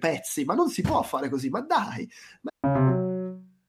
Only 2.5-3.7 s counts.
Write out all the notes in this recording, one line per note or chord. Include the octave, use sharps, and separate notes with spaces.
C#3
C3
F#3